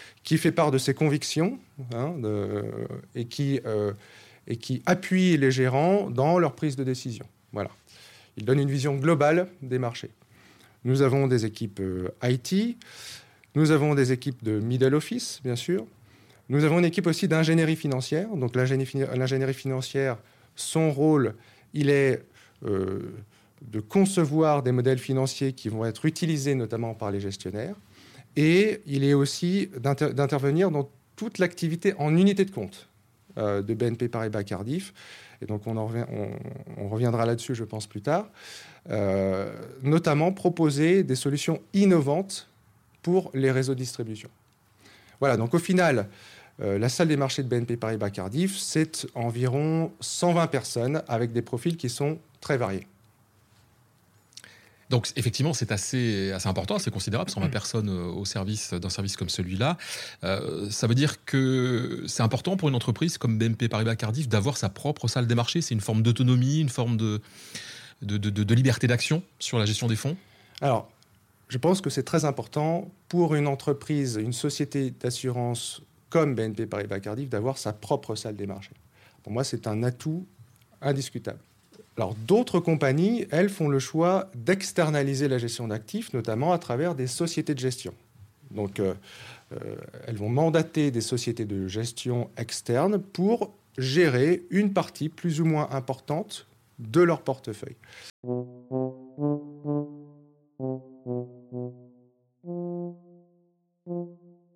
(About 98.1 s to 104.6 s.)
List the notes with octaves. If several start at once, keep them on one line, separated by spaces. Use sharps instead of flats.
B2
C3
D3
D3
C3
B2
B2
F3
F3